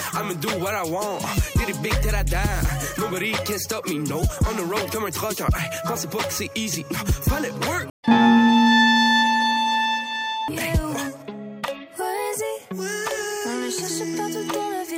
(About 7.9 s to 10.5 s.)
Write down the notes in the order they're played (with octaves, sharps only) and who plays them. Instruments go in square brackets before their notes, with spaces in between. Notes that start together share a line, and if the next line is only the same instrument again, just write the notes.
[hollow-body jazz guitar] A#3 G#5 [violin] A5